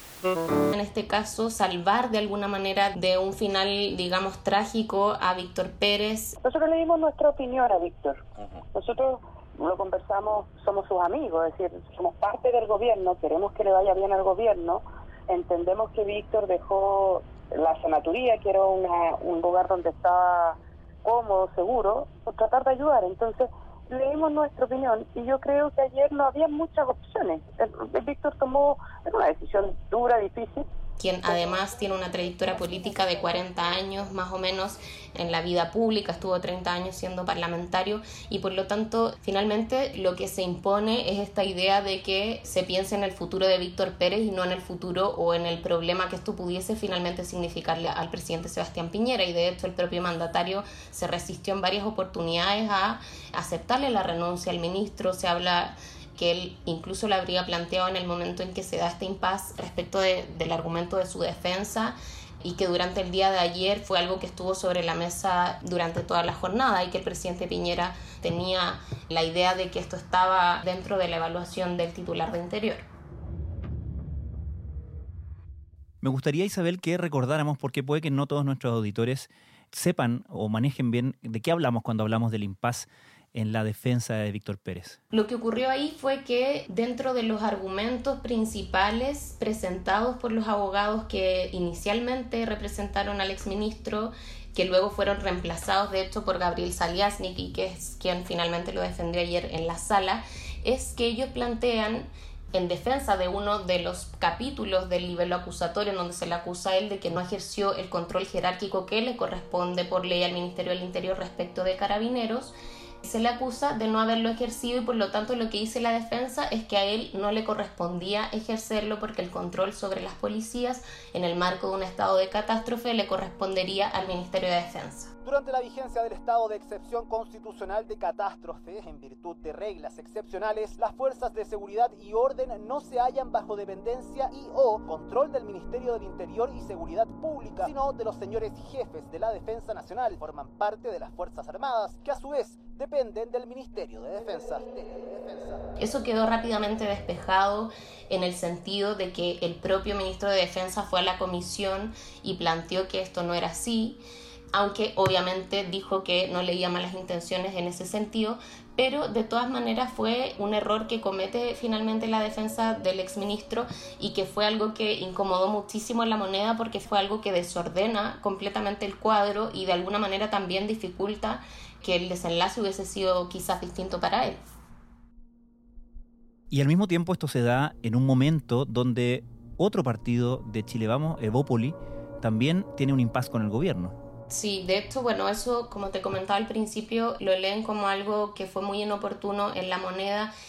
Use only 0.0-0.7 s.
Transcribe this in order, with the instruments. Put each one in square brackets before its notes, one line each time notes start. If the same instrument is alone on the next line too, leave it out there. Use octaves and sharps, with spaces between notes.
[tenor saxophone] F#3
E3
[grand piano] A2 F#3 A3 D4 [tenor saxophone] D3